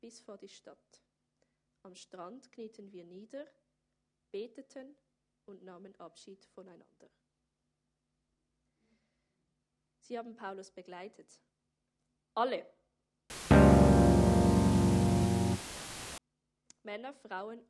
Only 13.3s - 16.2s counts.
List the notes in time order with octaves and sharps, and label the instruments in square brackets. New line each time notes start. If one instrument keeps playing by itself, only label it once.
[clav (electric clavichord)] C#2 G3 [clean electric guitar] F#2 A#2 F3